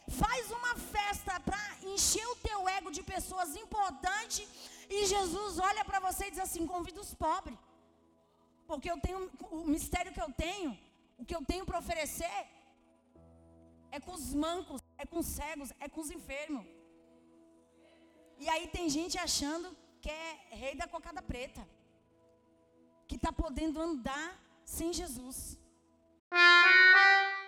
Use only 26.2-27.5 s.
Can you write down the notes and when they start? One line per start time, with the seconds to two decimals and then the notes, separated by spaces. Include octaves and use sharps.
26.34 F4
26.64 F#4
26.94 G4